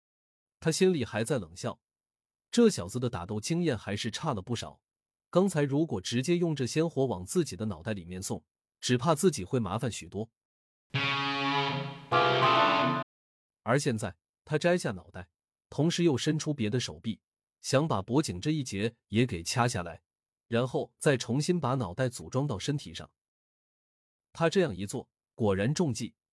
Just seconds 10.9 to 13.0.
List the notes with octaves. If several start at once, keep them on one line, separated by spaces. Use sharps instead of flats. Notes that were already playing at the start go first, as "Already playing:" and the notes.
C#3
C2 F4 G4 G#4 B4 E5 D6 F6
C#3 A4 B4 E5 G5 C6 D#6
D4 E4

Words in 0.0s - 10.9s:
他心里还在冷笑，这小子的打斗经验还是差了不少。刚才如果直接用这仙火往自己的脑袋里面送，只怕自己会麻烦许多，